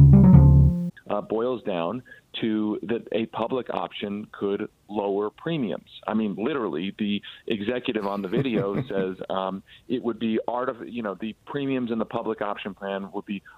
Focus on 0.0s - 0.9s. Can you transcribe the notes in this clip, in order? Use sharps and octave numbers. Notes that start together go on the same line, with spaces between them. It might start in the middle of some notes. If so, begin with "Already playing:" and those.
Already playing: D2 C#3
G3
F#3
D2 C#3 F3